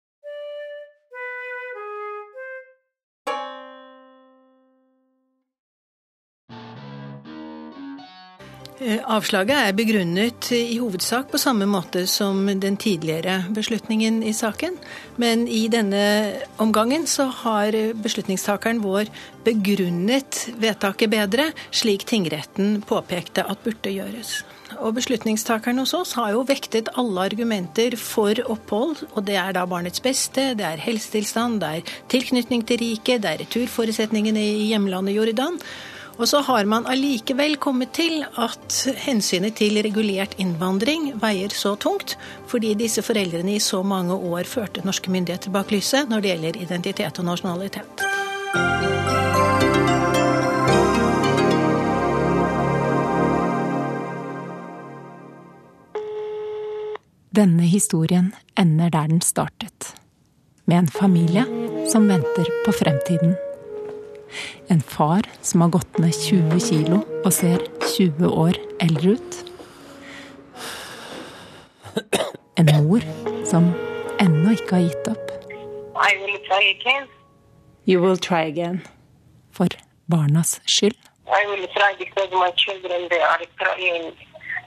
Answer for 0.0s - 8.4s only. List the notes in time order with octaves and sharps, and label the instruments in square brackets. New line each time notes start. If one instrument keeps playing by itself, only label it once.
[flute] D5
B4
G#4
C5
[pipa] C4 C#5 D5 G#5
[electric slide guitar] A#2 A#3 A4 F#5 A5
C#3 G#3 B4
A#3 D#4 A#4
C#4 F#4
F#3 F#5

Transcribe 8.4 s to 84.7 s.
Eh, Avslaget er begrunnet i hovedsak på samme måte som den tidligere beslutningen i saken. Men i denne omgangen så har beslutningstakeren vår begrunnet vedtaket bedre, slik tingretten påpekte at burde gjøres. Og Beslutningstakeren hos oss har jo vektet alle argumenter for opphold, og det er da barnets beste, det er helsetilstand, det er tilknytning til riket, det er returforutsetningene i hjemlandet Jordan. Og så har man allikevel kommet til at hensynet til regulert innvandring veier så tungt, fordi disse foreldrene i så mange år førte norske myndigheter bak lyset når det gjelder identitet og nasjonalitet. Denne historien ender der den startet. Med en familie som venter på fremtiden. En far som har gått ned 20 kilo og ser 20 år eldre ut. En mor som ennå ikke har gitt opp. I will try again. You will try again. For barnas skyld. I will try because my children they are crying.